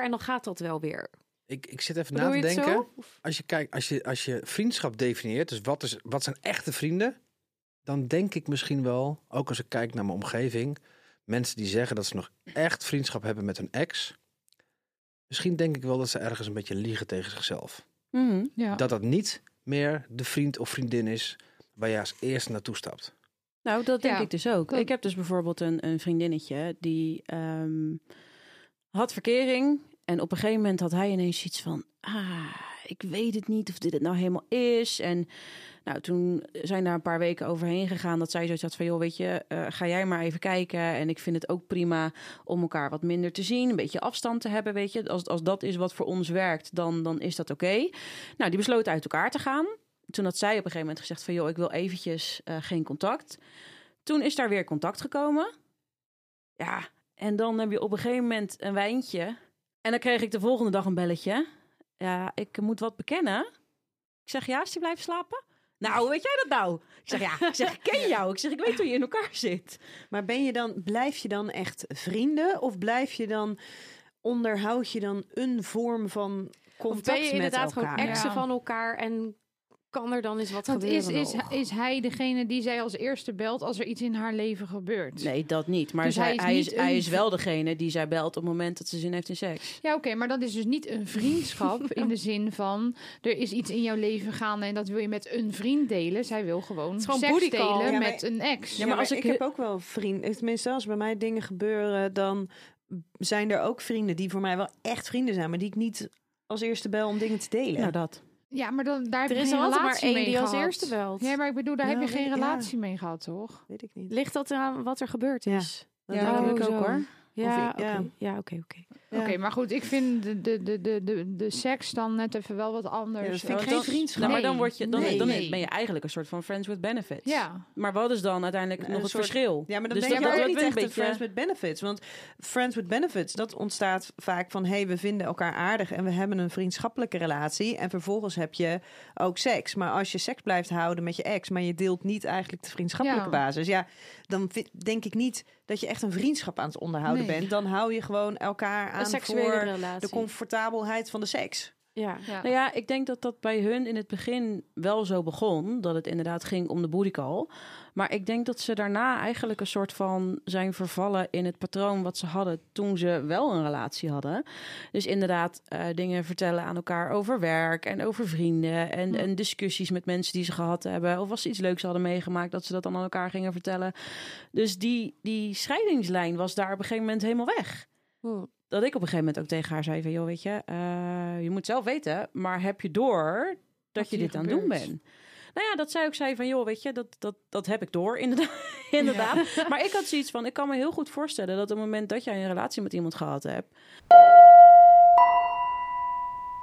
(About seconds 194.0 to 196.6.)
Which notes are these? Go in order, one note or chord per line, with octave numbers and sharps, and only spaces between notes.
F5
B5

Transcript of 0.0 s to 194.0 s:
En dan gaat dat wel weer. Ik, ik zit even Bedoel na te denken. Als je kijkt, als je, als je vriendschap definieert, dus wat, is, wat zijn echte vrienden? Dan denk ik misschien wel, ook als ik kijk naar mijn omgeving, mensen die zeggen dat ze nog echt vriendschap hebben met hun ex. Misschien denk ik wel dat ze ergens een beetje liegen tegen zichzelf. Mhm. Ja. Dat dat niet meer de vriend of vriendin is waar je als eerste naartoe stapt. Nou, dat denk Ja, ik dus ook. Ik heb dus bijvoorbeeld een, een vriendinnetje die ehm, had verkering. En op een gegeven moment had hij ineens iets van... Ah, ik weet het niet of dit het nou helemaal is. En nou, toen zijn daar een paar weken overheen gegaan... dat zij zoiets had van... joh, weet je, eh, ga jij maar even kijken. En ik vind het ook prima om elkaar wat minder te zien. Een beetje afstand te hebben, weet je. Als, als dat is wat voor ons werkt, dan, dan is dat oké. Nou, die besloot uit elkaar te gaan. Toen had zij op een gegeven moment gezegd van... joh, ik wil eventjes eh, geen contact. Toen is daar weer contact gekomen. Ja, en dan heb je op een gegeven moment een wijntje. En dan kreeg ik de volgende dag een belletje. Ja, ik moet wat bekennen. Ik zeg, ja, is die blijven slapen? Nou, hoe weet jij dat nou? Ik zeg, ja, ik zeg, ik ken jou. Ik zeg, ik weet hoe je in elkaar zit. Maar ben je dan, blijf je dan echt vrienden? Of blijf je dan, onderhoud je dan een vorm van contact Of ben je met inderdaad elkaar? gewoon exen Ja. van elkaar en kan er dan eens wat Want gebeuren is, is, is hij degene die zij als eerste belt als er iets in haar leven gebeurt? Nee, dat niet. Maar Dus zij, hij is hij, is, hij wel degene die zij belt op het moment dat ze zin heeft in seks. Ja, oké, maar dat is dus niet een vriendschap in de zin van er is iets in jouw leven gaande en dat wil je met een vriend delen. Zij wil gewoon, gewoon seks delen Ja, maar- met een ex. Ja, maar, als ik, heb ook wel vrienden. Tenminste, als bij mij dingen gebeuren, dan zijn er ook vrienden die voor mij wel echt vrienden zijn, maar die ik niet als eerste bel om dingen te delen. Nou, dat. Ja, maar dan, daar heb Er je is geen er maar relatie één mee die als gehad. eerste belt. Ja, maar ik bedoel, daar Ja, heb je geen ik, ja. relatie mee gehad, toch? Weet ik niet. Ligt dat aan wat er gebeurd Ja. is? Dat Ja, denk denk ik Oh, ook zo. hoor. Ja, oké. Ja, oké, oké. Ja. Oké, maar goed, ik vind de, de, de, de, de, de seks dan net even wel wat anders. Ja, dat vind ik geen vriendschap. Nou, maar dan, word je, dan, Nee. dan ben je eigenlijk een soort van friends with benefits. Ja. Maar wat is dan uiteindelijk Een nog het soort- verschil? Ja, maar dan Dus ben je dat- ook dat niet een echt een beetje- friends with benefits. Want friends with benefits, dat ontstaat vaak van... hey, we vinden elkaar aardig en we hebben een vriendschappelijke relatie. En vervolgens heb je ook seks. Maar als je seks blijft houden met je ex... maar je deelt niet eigenlijk de vriendschappelijke Ja. basis... ja, dan vind- denk ik niet dat je echt een vriendschap aan het onderhouden Nee. Bent. Dan hou je gewoon elkaar aan voor relatie. de comfortabelheid van de seks. Ja. Ja. Nou ja, ik denk dat dat bij hun in het begin wel zo begon. Dat het inderdaad ging om de call. Maar ik denk dat ze daarna eigenlijk een soort van zijn vervallen in het patroon wat ze hadden toen ze wel een relatie hadden. Dus inderdaad eh, dingen vertellen aan elkaar over werk en over vrienden. En, en discussies met mensen die ze gehad hebben. Of als ze iets leuks hadden meegemaakt, dat ze dat dan aan elkaar gingen vertellen. Dus die, die scheidingslijn was daar op een gegeven moment helemaal weg Hm. Dat ik op een gegeven moment ook tegen haar zei van... joh, weet je, eh, je moet zelf weten, maar heb je door dat je dit aan het doen bent? Nou ja, dat zij ook zei van, joh, weet je, dat, dat, dat heb ik door, inderdaad. inderdaad. Maar ik had zoiets van, ik kan me heel goed voorstellen... dat op het moment dat jij een relatie met iemand gehad hebt...